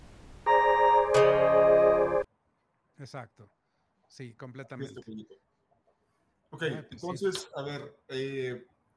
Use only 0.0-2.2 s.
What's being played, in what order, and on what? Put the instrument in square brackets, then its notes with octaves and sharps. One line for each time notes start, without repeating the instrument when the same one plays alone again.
[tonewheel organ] G#4 C5 D5 [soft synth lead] A#5
[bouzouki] C#3 F3 [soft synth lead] D#5